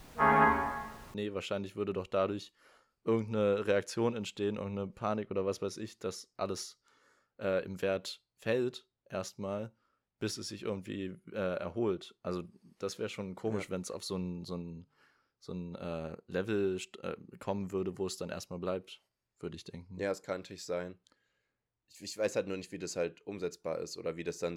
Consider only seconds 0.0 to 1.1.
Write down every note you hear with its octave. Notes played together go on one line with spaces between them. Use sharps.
D#2 D#3 A3 C#4 G#4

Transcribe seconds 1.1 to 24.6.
Nee, wahrscheinlich würde doch dadurch irgendeine Reaktion entstehen, irgendeine Panik oder was weiß ich, dass alles äh, im Wert fällt erstmal, bis es sich irgendwie äh, erholt. Also das wäre schon komisch, ja. wenn es auf so ein, so ein, so ein äh, Level äh, kommen würde, wo es dann erstmal bleibt, würde ich denken. Ja, es kann natürlich sein. Ich, ich, weiß halt nur nicht, wie das halt umsetzbar ist oder wie das dann